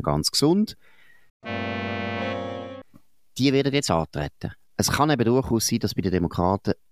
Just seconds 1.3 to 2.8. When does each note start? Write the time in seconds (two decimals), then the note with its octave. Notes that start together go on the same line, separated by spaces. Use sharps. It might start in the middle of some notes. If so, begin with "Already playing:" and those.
1.45 G2 A#2 A3 C4
2.14 C4 C#4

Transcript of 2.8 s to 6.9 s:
die werden jetzt antreten. Es kann eben durchaus sein, dass bei den Demokraten